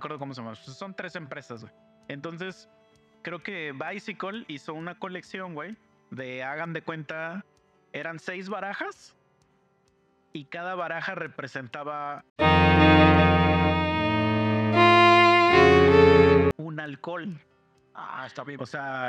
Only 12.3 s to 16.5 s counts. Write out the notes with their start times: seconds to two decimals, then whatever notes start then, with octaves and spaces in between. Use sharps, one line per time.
12.40 F2 D#3 D#4
12.78 D#4
13.17 D#4
13.95 A2
14.73 F4
15.50 F2 C#3 F#4
15.89 A4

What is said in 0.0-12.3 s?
acuerdo cómo se llama. Son tres empresas, güey. Entonces, creo que Bicycle hizo una colección, güey, de hagan de cuenta, eran seis barajas y cada baraja representaba